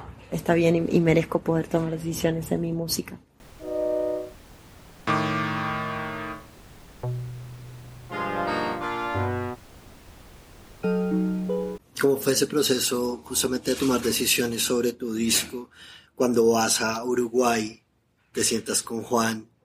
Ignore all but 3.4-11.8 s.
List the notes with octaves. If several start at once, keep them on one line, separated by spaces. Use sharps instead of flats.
D#4 F#4 B4 D5 D#5
A2 D#3 D6
B2
G2 F3 G#3 F4
A#3 D#4 F#4
A#2 D4 F4
G2 B2
F#3 A4 D#5 G5 F6 D#7
F#3 D#4
G#4 B4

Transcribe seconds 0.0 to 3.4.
está bien y, y merezco poder tomar decisiones en mi música.